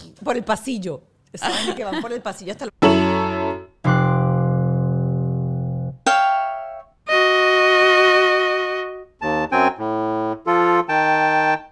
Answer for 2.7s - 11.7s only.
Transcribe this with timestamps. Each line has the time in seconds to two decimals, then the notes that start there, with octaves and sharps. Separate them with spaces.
2.82 F#2 E4 A4 C#5 E7 F#7
3.84 F1 C3 C6 D6 F#6
6.06 C#5 E5 F5 G5
7.08 F#4 D#5
9.22 D#2 A5
9.52 F#2 F#3 C4 G5 G#5
9.78 A2
10.47 F3 F4 A4
10.89 D#3 G5 A5